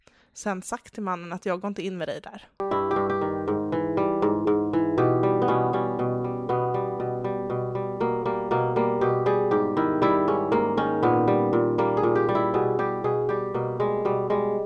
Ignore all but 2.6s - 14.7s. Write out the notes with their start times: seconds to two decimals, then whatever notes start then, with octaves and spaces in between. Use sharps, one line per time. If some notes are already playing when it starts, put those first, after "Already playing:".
Already playing: G3 G4
2.71 G2 E4
2.91 G4
2.96 G2
3.10 G4
3.21 D#3
3.48 G#2
3.72 E3
3.97 G3
4.22 G#2
4.47 G#2
4.73 E3
4.98 B2 G4
5.23 G3
5.42 B3
5.48 B2 C#4
5.73 G3 C#4
5.99 B2
6.24 G3
6.49 B2 B3
6.74 G3
7.00 B2
7.24 G3
7.50 B2
7.75 G3
8.00 B2 A#3
8.26 G3 A#3
8.51 B2 A#3
8.76 G3 A#3
9.01 B2 G4
9.26 G3 G#4
9.51 G#2 G4
9.77 D#3 E4
10.02 G3 E4
10.28 G#2 C#4
10.52 G#2 A#3
10.77 D#3 C#4
11.03 A#2 B3
11.28 G3
11.53 A#2
11.78 G3 A#3
11.97 G#4
12.03 A#2
12.15 G4
12.29 G3
12.35 E4
12.54 B2 G#4
12.79 G3 G4
13.04 B2 G#4
13.29 G3 G4
13.54 B2 A#3
13.80 G3 G#3
14.05 B2 G3
14.30 G3 G#3